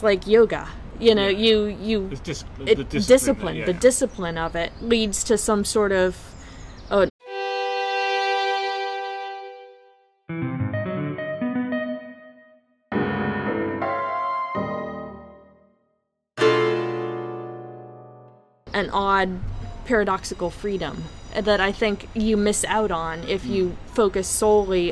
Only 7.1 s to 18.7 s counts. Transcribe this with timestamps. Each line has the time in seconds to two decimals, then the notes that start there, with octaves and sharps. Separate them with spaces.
7.26 G4 B4
10.29 E3
10.42 C3
10.60 G#2
10.74 D#5
10.86 F#3
10.97 D3
11.18 D#5
11.41 B3
11.55 B3
11.72 D#5
12.92 D2 G2 C#3 G#3 A#3 B3
13.46 G1 G2 C3 E4 A4 B4
13.82 C#5 E5 F5 G5 C6
14.55 D#1 G3 D#5
16.37 B2 F#3 G#3 D4 F4 A4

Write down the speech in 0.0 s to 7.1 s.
like yoga. You know, Yeah. you you It's dis- it, the discipline, discipline. yeah, the yeah. discipline of it leads to some sort of uh,